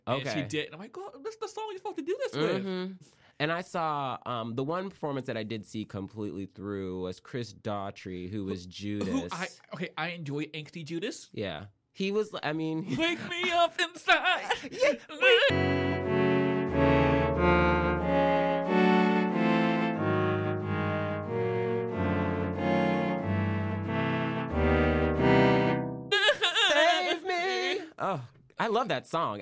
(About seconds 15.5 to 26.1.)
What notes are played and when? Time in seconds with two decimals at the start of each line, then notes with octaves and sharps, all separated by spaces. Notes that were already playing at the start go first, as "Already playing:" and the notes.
Already playing: F#2 C#3 F#3 B3 E4
16.05 C#3 F#3 A3
16.69 D#2 C#3 E3 A3 C#4
17.35 D#2 D3 F3
18.00 F3 G#3 C#4
18.65 F#3 A3 D4 F#4 A4
19.30 E3 A3 C4 F4 A4
19.96 G#2 D#3 F#3
20.61 G2 D#3 G#3
21.25 A#2 F#3 A#3
21.90 F#2 D3 F3 A3
22.56 D#3 F#3 A3 C#4 F4
23.20 G2 E3 A3
23.86 C3 E3 A3
24.52 D#2 D#3 G3 B3
25.16 C3 E3 G3 B3 D#4